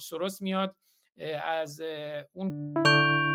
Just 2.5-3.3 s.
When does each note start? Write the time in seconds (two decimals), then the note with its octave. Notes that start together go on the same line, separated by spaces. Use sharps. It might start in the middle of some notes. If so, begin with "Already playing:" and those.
Already playing: D3 D4
2.76 E4
2.85 D3 D4 C#6 G6 D7 F7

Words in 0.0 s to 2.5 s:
سوروس میاد از اون